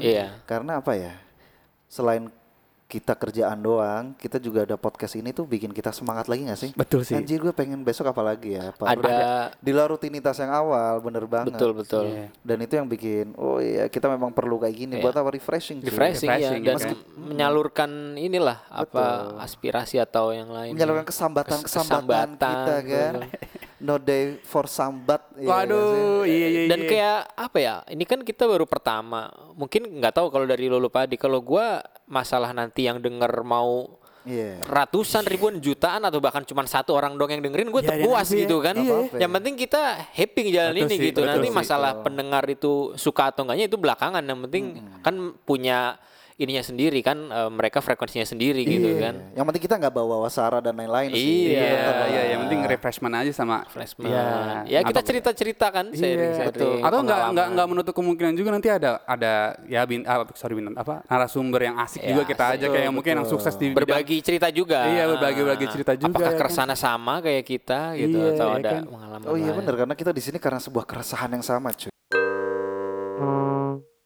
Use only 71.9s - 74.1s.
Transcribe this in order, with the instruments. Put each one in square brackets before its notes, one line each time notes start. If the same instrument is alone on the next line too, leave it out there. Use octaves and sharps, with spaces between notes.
[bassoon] G2 [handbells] A#4 G6
[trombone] C#3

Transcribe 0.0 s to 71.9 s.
Iya. Karena apa ya? Selain kita kerjaan doang, kita juga ada podcast ini tuh bikin kita semangat lagi gak sih? Betul sih. Anjir gue pengen besok apa lagi ya? Apa Ada- di luar rutinitas yang awal, bener banget. betul betul Iya. Dan itu yang bikin, oh iya kita memang perlu kayak gini Iya. buat apa refreshing. refreshing, Refreshing, ya dan kan? menyalurkan inilah apa aspirasi atau yang lain menyalurkan kesambatan-kesambatan Kesambatan, kita kan. No day for sambat. ya sih? Waduh, iya iya dan iya. kayak apa ya ini kan kita baru pertama mungkin nggak tahu kalau dari lulu padi kalau gua masalah nanti yang denger mau Iya. ratusan ribuan jutaan atau bahkan cuma satu orang dong yang dengerin gue Ya, yang terpuas happy ya. gitu kan Iya. yang penting kita happy jalan Betul ini sih, gitu betul nanti sih. masalah pendengar itu suka atau enggaknya itu belakangan yang penting kan punya ininya sendiri kan eh, mereka frekuensinya sendiri gitu Iya. kan Yang penting kita nggak bawa sara dan lain-lain sih. Iya. Iya, iya, yang penting refreshment aja sama Flashman. Iya. ya kita cerita-cerita kan sharing Iya, sharing Atau nggak nggak nggak menutup kemungkinan juga nanti ada ada ya bin ah, sorry bin apa narasumber yang asik Ya, juga kita aja betul, kayak yang mungkin yang betul. sukses di bidang- berbagi cerita juga Iya, berbagi-bagi cerita juga, apakah ya kan? sama kayak kita gitu Iya, atau ya ada kan? pengalaman Oh iya benar karena kita di sini karena sebuah keresahan yang sama cuy.